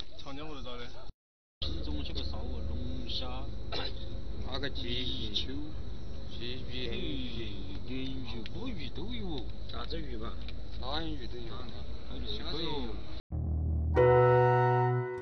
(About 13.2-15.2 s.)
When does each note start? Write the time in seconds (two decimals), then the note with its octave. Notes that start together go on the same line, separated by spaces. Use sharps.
13.32 D1 D#2
13.96 B2 F#4 B4 E5 F#5 A#5